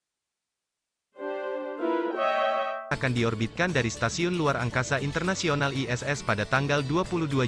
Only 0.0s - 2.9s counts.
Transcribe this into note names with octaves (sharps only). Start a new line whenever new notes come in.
D4 G4 C5
A#3 E4 F4 A#4 B4
C#5 D#5 E5 G5